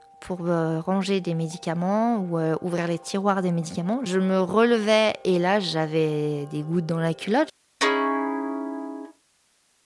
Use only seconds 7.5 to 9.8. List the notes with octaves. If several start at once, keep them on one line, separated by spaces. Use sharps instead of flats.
C#4 D#4 E4 G#4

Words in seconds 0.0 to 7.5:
pour euh, ranger des médicaments ou euh, ouvrir les tiroirs des médicaments, je me relevais et là j'avais des gouttes dans la culotte.